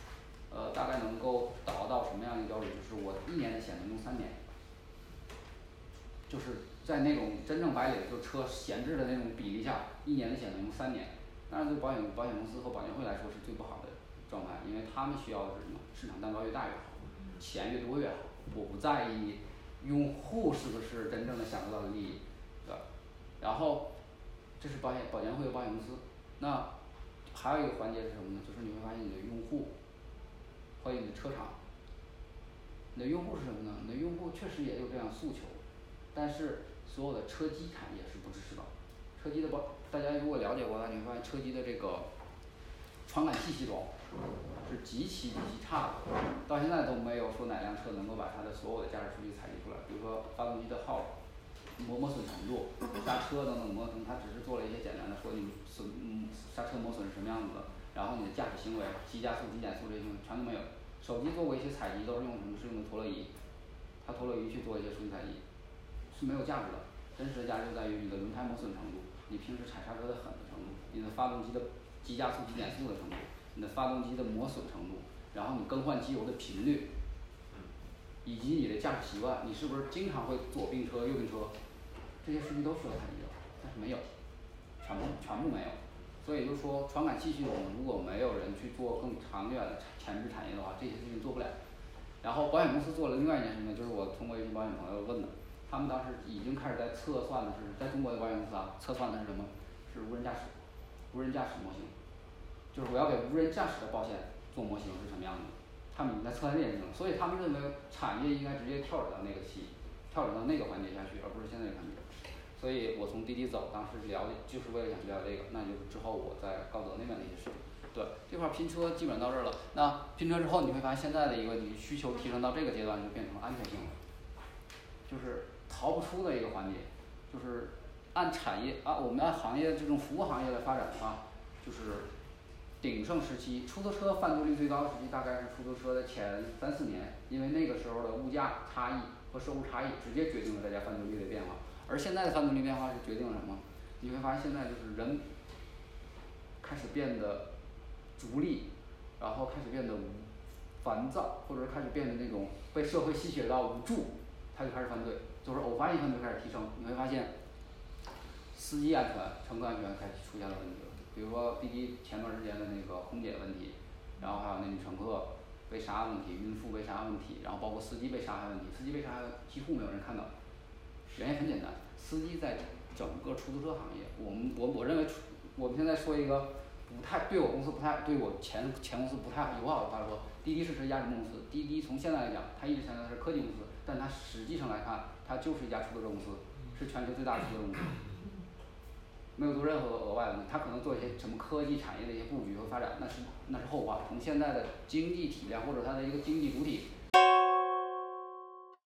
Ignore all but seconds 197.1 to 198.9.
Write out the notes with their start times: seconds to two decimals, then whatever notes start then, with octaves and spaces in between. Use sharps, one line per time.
197.14 F#4 C5 C#5